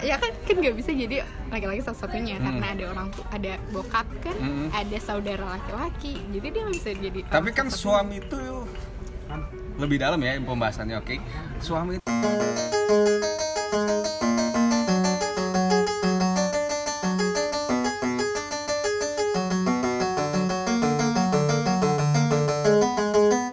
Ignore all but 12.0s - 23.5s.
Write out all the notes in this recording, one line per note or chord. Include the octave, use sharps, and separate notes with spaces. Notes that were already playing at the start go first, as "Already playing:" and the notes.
A#2
G#3
A#2
D#4
G#4
G#3
G#4
D#4
D#4
G#4
G#3
D#4
D#4
A#2
D#4
A#2
D4
F#3
D4
G#4
F#3
F#3
G#4
G#4
F#3
F#3
D4
D4
D4
D4
F#3
G#4
D4
D4
B2
G#4
B2
G#4
D4
D4
D4
G#4
D4
G#4
F#3
F#3
B2
B2
F#3
D3
F#3
F#3
A#3
D3
A#3
F#3
D3
A#3
F#3
D3
D3
A#3
D3
D3
G#3
B3
G#3
G#3
B3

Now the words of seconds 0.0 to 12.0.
ya kan kan nggak bisa jadi laki-laki satu-satunya Hmm. karena ada orang tuh ada bokap kan Hmm. ada saudara laki-laki jadi dia nggak bisa jadi Tapi kan suami itu lebih dalam ya pembahasannya, oke. Suami